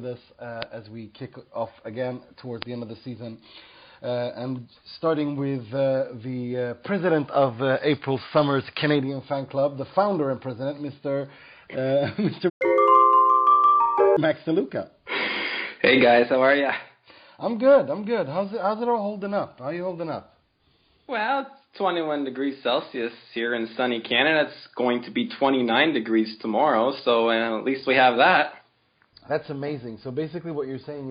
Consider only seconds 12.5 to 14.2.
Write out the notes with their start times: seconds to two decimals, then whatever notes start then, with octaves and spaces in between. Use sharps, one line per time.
12.61 F4 G#4 C5 C7
12.78 D6
12.88 C6
12.95 D6
13.13 C6
13.30 D6
13.47 D6
13.64 D6
13.80 A#5
13.98 G4 A#4 D5 G#5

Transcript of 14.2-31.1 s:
Max DeLuca. Hey guys, how are you? I'm good. I'm good. How's it, how's it all holding up? How are you holding up? Well, it's 21 degrees Celsius here in sunny Canada. It's going to be 29 degrees tomorrow, so uh, at least we have that. That's amazing. So basically, what you're saying